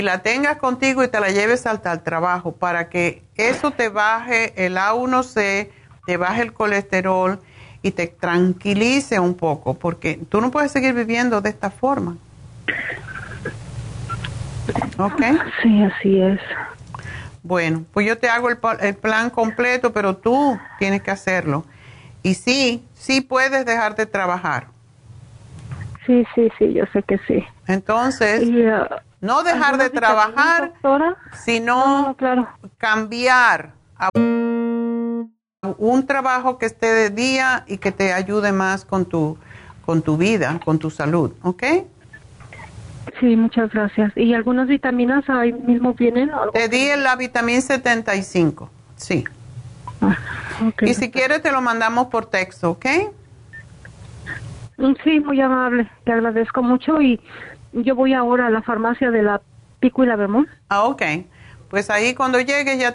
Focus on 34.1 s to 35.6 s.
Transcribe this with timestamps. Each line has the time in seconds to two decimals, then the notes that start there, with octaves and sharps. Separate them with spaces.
34.15 A#3 D5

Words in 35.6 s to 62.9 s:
un trabajo que esté de día y que te ayude más con tu, con tu vida, con tu salud, ¿ok? Sí, muchas gracias. ¿Y algunas vitaminas ahí mismo vienen? Te di la vitamina 75, sí. Ah, y si quieres te lo mandamos por texto, ¿ok? Mm, sí, muy amable, te agradezco mucho y yo voy ahora a la farmacia de la Pico y la Vermont. Ah, ok. Pues ahí cuando llegues ya